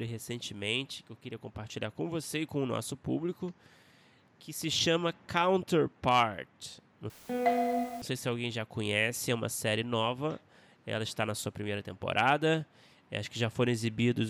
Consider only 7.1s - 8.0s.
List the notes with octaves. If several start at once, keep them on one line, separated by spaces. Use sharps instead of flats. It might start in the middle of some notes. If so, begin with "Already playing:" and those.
B3
F5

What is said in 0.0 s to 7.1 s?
recentemente, que eu queria compartilhar com você e com o nosso público que se chama Counterpart. Não